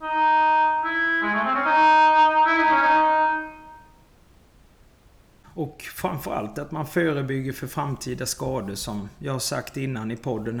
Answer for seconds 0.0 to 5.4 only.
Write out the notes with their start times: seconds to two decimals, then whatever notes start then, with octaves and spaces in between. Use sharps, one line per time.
0.03 D#4
0.84 E4
1.23 G#3
1.34 A3
1.44 C4
1.55 C#4
1.65 D#4
2.46 E4
2.58 D#4
2.70 C#4
2.82 D#4